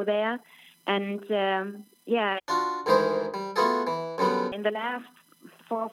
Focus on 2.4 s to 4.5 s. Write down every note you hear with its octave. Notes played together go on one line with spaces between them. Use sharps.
D4 F4 F#4
D2 G#2 D#3 E3 G#4 C5
G3
A3 B3 F4 F#4 G#4 A4
E3
F#2 D3 G3 B3